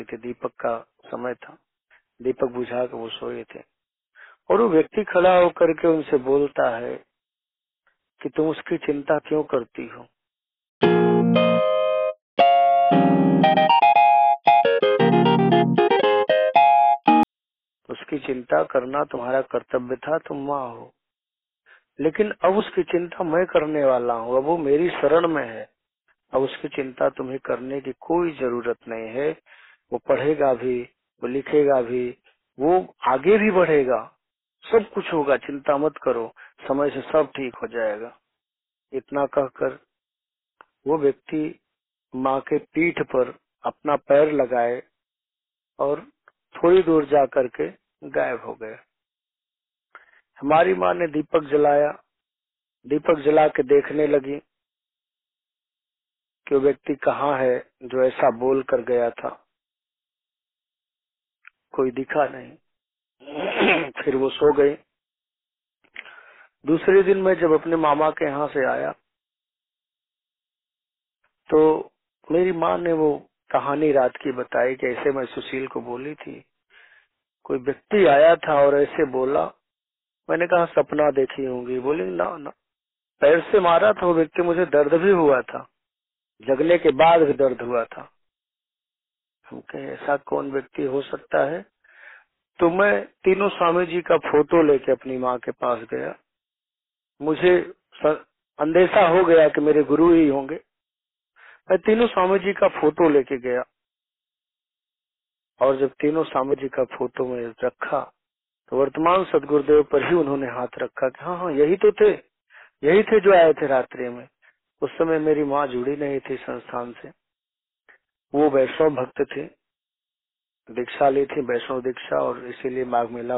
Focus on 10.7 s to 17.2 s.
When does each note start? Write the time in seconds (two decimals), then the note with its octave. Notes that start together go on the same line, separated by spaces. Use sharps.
10.83 A#2 F3 A#3 F4 G#4
11.36 C5 D#5
12.39 C#5 F5
12.91 F2 D#3 G3 C#4
13.44 D#5 G5
13.57 D#5 G5
13.69 G5 A#5
13.82 F5 G#5
13.96 F5 G#5
14.47 F5 G#5
14.65 A#4 C#5
14.82 G#4 C5
14.99 C#3 F3 A#3 G4 A#4
15.12 F4 G#4
15.25 G4 A#4
15.39 G4
15.52 F4 G#4
15.78 F4 G#4
15.90 G4 A#4
15.99 C#5
16.03 G#4 C5
16.29 C5 D#5
16.56 F5 G#5
17.08 A#3 D#4 G#5